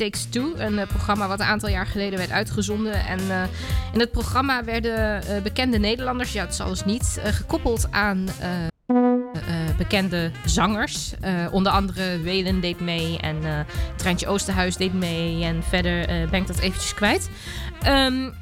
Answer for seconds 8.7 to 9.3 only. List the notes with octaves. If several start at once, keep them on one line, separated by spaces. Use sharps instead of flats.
B3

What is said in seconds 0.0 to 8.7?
Takes Two. Een eh, programma wat een aantal jaar geleden werd uitgezonden. En in het programma werden bekende Nederlanders, ja het is alles niet, eh, gekoppeld aan